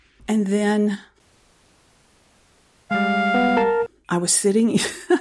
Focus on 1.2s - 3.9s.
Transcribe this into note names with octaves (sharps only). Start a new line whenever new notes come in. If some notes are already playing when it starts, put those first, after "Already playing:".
G3 G#3 F5
B3
A#4 A5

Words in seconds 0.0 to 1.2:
And then